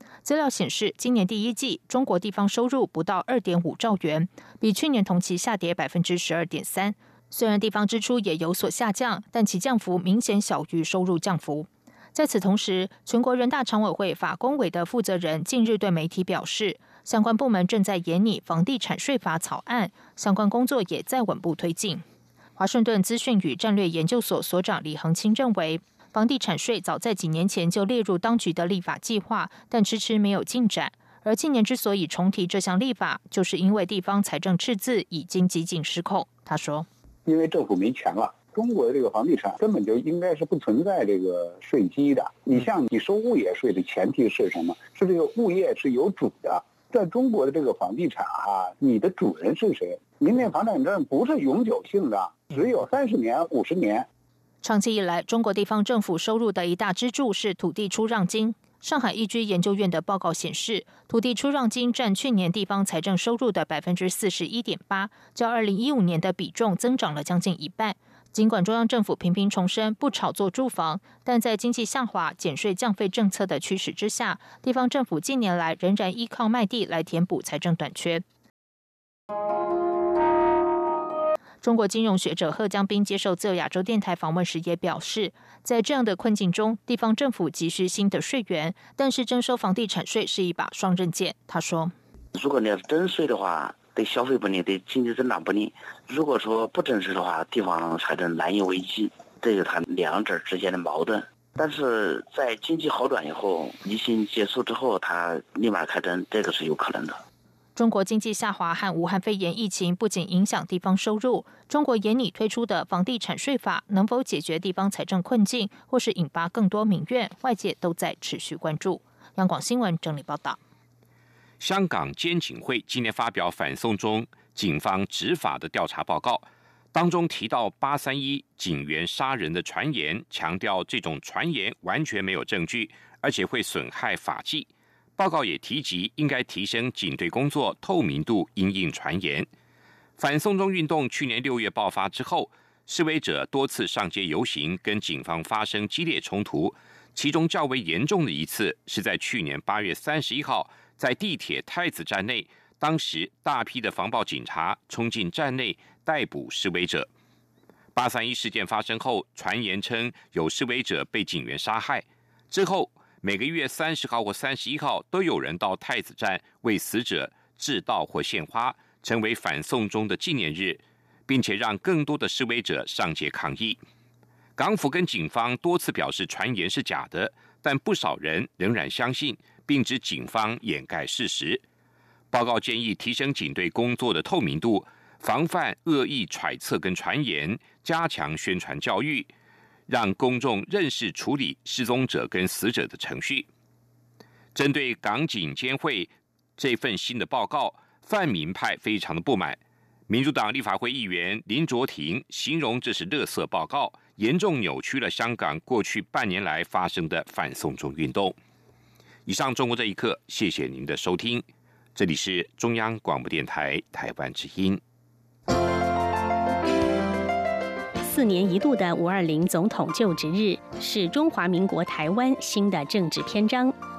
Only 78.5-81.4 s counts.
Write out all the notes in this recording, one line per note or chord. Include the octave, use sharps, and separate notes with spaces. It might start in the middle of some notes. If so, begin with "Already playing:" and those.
G#3
F4
F4
F4
D#4
F#4
G#5
D#5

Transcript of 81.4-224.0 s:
中国金融学者贺江斌接受自由亚洲电台访问时也表示，在这样的困境中，地方政府急需新的税源，但是征收房地产税是一把双刃剑。他说：“如果你要是征税的话，对消费不利，对经济增长不利；如果说不征税的话，地方财政难以为继。这是它两者之间的矛盾。但是在经济好转以后，疫情结束之后，它立马开征，这个是有可能的。”中国经济下滑和武汉肺炎疫情不仅影响地方收入，中国严拟推出的房地产税法能否解决地方财政困境，或是引发更多民怨，外界都在持续关注。央广新闻整理报道。香港监警会今年发表反送中警方执法的调查报告，当中提到八三一警员杀人的传言，强调这种传言完全没有证据，而且会损害法纪。报告也提及，应该提升警队工作透明度，因应传言。反送中运动去年六月爆发之后，示威者多次上街游行，跟警方发生激烈冲突。其中较为严重的一次，是在去年八月三十一号，在地铁太子站内，当时大批的防暴警察冲进站内逮捕示威者。八三一事件发生后，传言称有示威者被警员杀害之后。每个月三十号或三十一号，都有人到太子站为死者致悼或献花，成为反送中的纪念日，并且让更多的示威者上街抗议。港府跟警方多次表示传言是假的，但不少人仍然相信，并指警方掩盖事实。报告建议提升警队工作的透明度，防范恶意揣测跟传言，加强宣传教育。让公众认识处理失踪者跟死者的程序。针对港警监会这份新的报告，泛民派非常的不满。民主党立法会议员林卓廷形容这是“垃圾报告”，严重扭曲了香港过去半年来发生的反送中运动。以上，中国这一刻，谢谢您的收听，这里是中央广播电台台湾之音。四年一度的五二零总统就职日是中华民国台湾新的政治篇章。